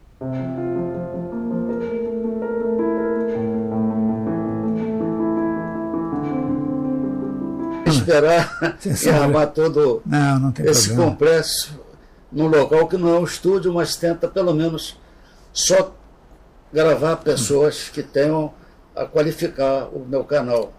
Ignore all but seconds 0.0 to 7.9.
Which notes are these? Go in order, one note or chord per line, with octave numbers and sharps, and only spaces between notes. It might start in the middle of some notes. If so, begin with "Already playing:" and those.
C3
F3
F4
F3
F3
F3
A#3
F3
A#4
A3
A3
A3
A#4
A3
E4
A#4
A3
A2
A3
A2
A3
A2
E3
A2
A3
A3
E3
E4
E4
E3
E4
E3
D3
C4
D3
C4
C4
G3
G3
E4
E4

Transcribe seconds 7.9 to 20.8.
Em esperar armar todo não, não esse problema. complexo num local que não é um estúdio, mas tenta pelo menos só gravar pessoas que tenham a qualificar o meu canal.